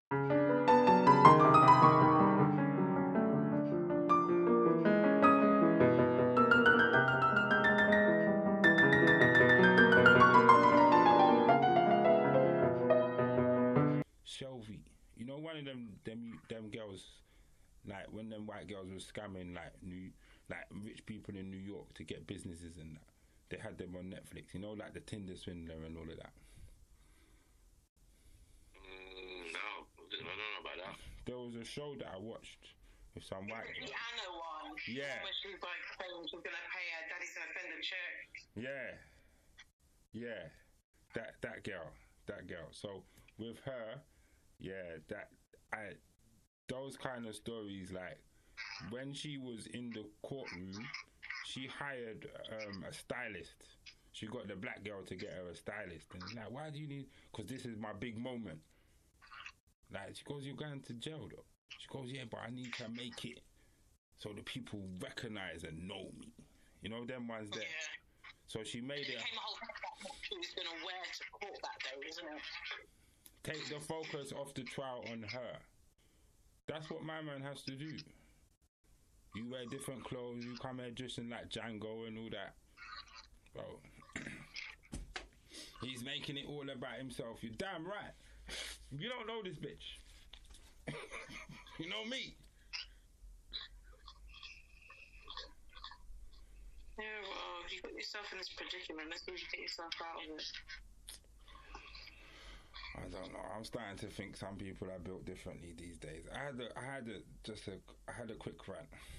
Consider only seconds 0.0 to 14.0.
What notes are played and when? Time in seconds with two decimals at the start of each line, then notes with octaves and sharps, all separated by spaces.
0.11 C#3
0.30 D4
0.49 B3
0.68 B3 A5
0.87 F#3 A5
1.06 C#3 B5
1.25 D#3 C6
1.40 D6
1.44 C3
1.54 D#6
1.62 C3
1.68 B5
1.82 D#3 C#6
2.02 D#3
2.19 G3
2.39 D3
2.58 C#4
2.77 F#3
2.96 C#4
3.15 A3
3.33 D3
3.52 D4
3.72 F3
3.90 D4
4.09 F3 D6
4.29 F3
4.47 A#3
4.66 E3
4.85 G#3
5.04 C#4
5.22 C#4 D#6
5.42 G#3
5.61 E3
5.80 B2
5.99 B2
6.18 B2
6.37 A#3 E6
6.51 F6
6.56 A#3
6.66 F#6
6.74 A#3
6.79 G6
6.93 C3 G6
7.08 F6
7.13 C3
7.22 E6
7.32 G#3 F6
7.50 G#3 G6
7.64 A6
7.69 G#3
7.78 A6
7.88 G#3 A#6
8.08 E3
8.27 G3
8.46 G3
8.64 E3 A6
8.78 A6
8.82 C#3
8.93 A#6
9.02 E3
9.07 A6
9.20 B2 A#6
9.35 A6
9.40 B2
9.49 A6
9.58 F#3
9.63 G6
9.77 A#3 G6
9.92 F#6
9.97 B2
10.06 F6
10.15 B2
10.20 C#6
10.34 A#3 B5
10.49 C6
10.54 D4
10.63 B5
10.72 D4
10.77 A#5
10.92 F3 A5
11.06 G#5
11.11 D4
11.19 G5
11.29 A#3
11.48 C#3 F5
11.62 F#5
11.68 F3
11.76 F5
11.86 G#3 F5
12.04 B3 E5
12.24 C#3
12.34 C5
12.43 F3
12.62 B2
12.81 B3
12.90 D#5
13.00 B3
13.18 B2
13.37 B2
13.56 B3
13.76 D3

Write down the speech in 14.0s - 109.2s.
Shelby. You know one of them them them girls, like when them white girls were scamming like new like rich people in New York to get businesses and that. They had them on Netflix. You know, like the Tinder swindler and all of that. Mm, no, I don't know about that. There was a show that I watched with some white. The Anna one. Yeah. Where she's like saying she's gonna pay her daddy's gonna send a check. Yeah, yeah, that that girl, that girl. So with her, yeah, that I those kind of stories like when she was in the courtroom, she hired um, a stylist. She got the black girl to get her a stylist, and like, why do you need? Because this is my big moment. Like she goes, you're going to jail though. She goes, yeah, but I need to make it so the people recognize and know me. You know them ones there. Yeah. So she made It it became a whole thing about what she was gonna wear to court that day, isn't it? take the focus off the trial on her. That's what my man has to do. You wear different clothes, you come here dressing like Django and all that. Bro. He's making it all about himself. You're damn right. You don't know this bitch. you know me. Yeah, well, you got yourself in this predicament. Let's see if you get yourself out of it. I don't know. I'm starting to think some people are built differently these days. I had a, I had a, just a, I had a quick rant.